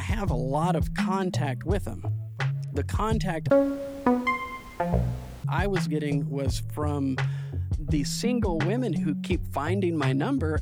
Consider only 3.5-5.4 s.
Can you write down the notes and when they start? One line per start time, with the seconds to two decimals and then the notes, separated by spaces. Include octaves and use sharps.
3.51 C#4
4.06 B3
4.27 C6
4.80 F3
4.93 B1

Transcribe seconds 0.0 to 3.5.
have a lot of contact with him the contact